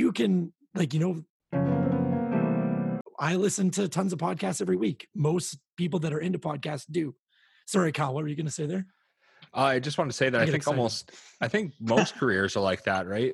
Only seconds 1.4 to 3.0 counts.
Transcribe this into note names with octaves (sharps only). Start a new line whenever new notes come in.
F#2 C#3 F3 C#4
B3
A#3
C4
B3
A#3
C3 E3 G3 A3 C4